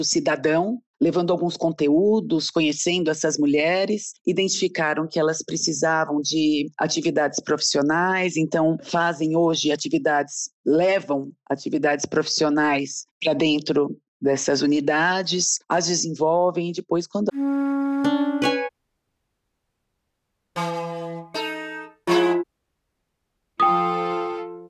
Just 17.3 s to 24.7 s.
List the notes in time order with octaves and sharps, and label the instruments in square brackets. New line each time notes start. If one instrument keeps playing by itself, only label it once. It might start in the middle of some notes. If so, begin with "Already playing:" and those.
[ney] C#4
[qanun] D4
B4 C#5 G#5
[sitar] E3
D#4 A4
[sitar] F3 G#3 E4 [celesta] F4
[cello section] F3 F4 A4 [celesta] G5 D#6